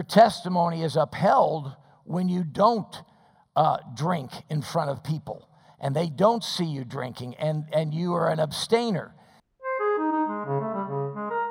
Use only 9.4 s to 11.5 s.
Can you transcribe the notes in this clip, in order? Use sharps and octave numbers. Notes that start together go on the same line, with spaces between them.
C5
G#4
D#4
D#4
G#3
C#3
A3
G3
C#3
G#3
A#4